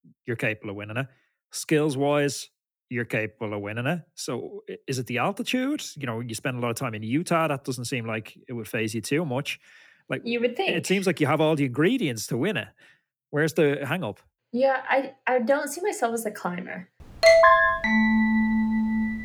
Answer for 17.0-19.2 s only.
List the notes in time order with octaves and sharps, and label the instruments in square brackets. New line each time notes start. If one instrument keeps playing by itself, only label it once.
[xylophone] E5 C7
[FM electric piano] C6 G#6 A6
[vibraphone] A3 [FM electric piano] B6